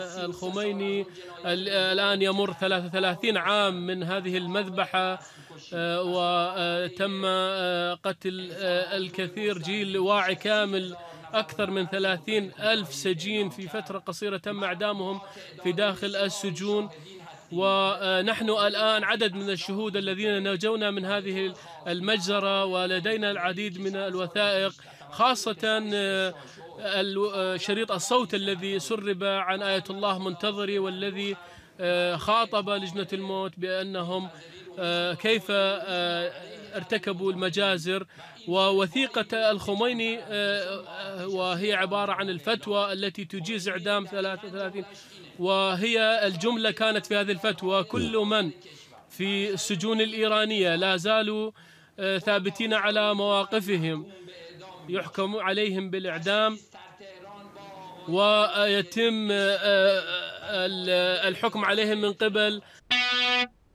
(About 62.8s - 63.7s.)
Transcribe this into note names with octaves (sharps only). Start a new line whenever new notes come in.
B3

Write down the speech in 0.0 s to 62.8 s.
الخميني. الآن يمر 33 عام من هذه المذبحة آه، وتم آه، قتل آه، الكثير جيل واعي كامل أكثر من ثلاثين ألف سجين في فترة قصيرة تم إعدامهم في داخل السجون. ونحن الآن عدد من الشهود الذين نجونا من هذه المجزرة ولدينا العديد من الوثائق. خاصة شريط الصوت الذي سرب عن آية الله منتظري والذي خاطب لجنة الموت بأنهم آه، كيف آه، ارتكبوا المجازر. ووثيقة الخميني آه، وهي عبارة عن الفتوى التي تجيز إعدام 33 وهي الجملة كانت في هذه الفتوى كل من في السجون الإيرانية لا زالوا آه، ثابتين على مواقفهم. يحكم عليهم بالإعدام ويتم آه، الحكم عليهم من قبل